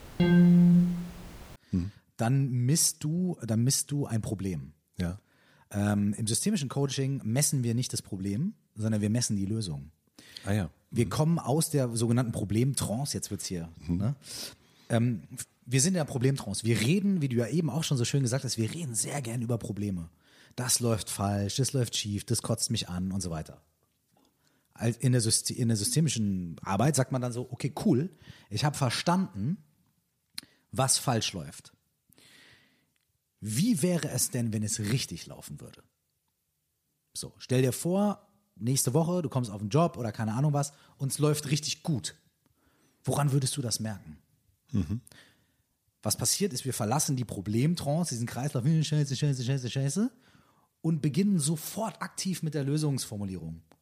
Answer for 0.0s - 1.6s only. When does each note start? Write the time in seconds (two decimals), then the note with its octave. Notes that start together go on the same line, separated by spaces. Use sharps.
0.20 F3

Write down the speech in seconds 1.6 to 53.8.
Hm. Dann misst du, dann misst du ein Problem. Ja. Ähm, Im systemischen Coaching messen wir nicht das Problem, sondern wir messen die Lösung. Ah ja. Wir kommen aus der sogenannten Problemtrance, jetzt wird's hier. Ne? Ähm, wir sind in der Problemtrance. Wir reden, wie du ja eben auch schon so schön gesagt hast, wir reden sehr gern über Probleme. Das läuft falsch, das läuft schief, das kotzt mich an und so weiter. In der, in der systemischen Arbeit sagt man dann so, okay, cool, ich habe verstanden, was falsch läuft. Wie wäre es denn, wenn es richtig laufen würde? So, stell dir vor, nächste Woche, du kommst auf den Job oder keine Ahnung was und es läuft richtig gut. Woran würdest du das merken? Was passiert ist, wir verlassen die Problemtrance, diesen Kreislauf, hm, scheiße, scheiße, scheiße, scheiße, und beginnen sofort aktiv mit der Lösungsformulierung